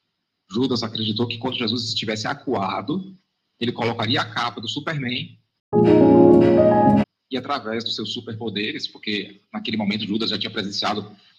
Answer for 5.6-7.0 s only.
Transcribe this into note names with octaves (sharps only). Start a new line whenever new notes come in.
A#2 F3 G#3 G#4
D#4
C#4
F4
A#2 G#3 C#5
D#5
G#5
C#3 G#3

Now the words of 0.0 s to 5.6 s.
Judas acreditou que quando Jesus estivesse acuado, ele colocaria a capa do Superman